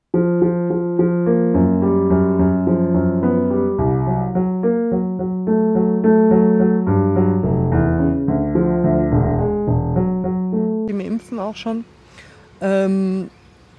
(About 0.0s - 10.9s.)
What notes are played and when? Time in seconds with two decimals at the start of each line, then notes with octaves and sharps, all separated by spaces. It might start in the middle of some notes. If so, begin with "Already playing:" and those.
0.14 F3
0.42 F3
0.70 F3
0.99 F3
1.26 A#3
1.54 F#2
1.82 G3
2.10 F#2
2.39 F#2
2.67 F3
2.94 F#2
3.23 B3
3.50 G3
3.78 C2
4.07 F#3
4.35 F#3
4.63 A#3
4.92 F#3
5.19 F#3
5.47 A3
5.75 F#3
6.04 A3
6.31 F#3
6.60 F#3
6.87 G2
7.16 F#3
7.43 F1
7.72 E2
7.99 C#3
8.28 D2
8.55 F3
8.84 D2
9.12 E1
9.39 G#3
9.67 E1
9.96 F#3
10.24 F#3
10.52 A3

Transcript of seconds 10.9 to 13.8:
dem Impfen auch schon. Ähm,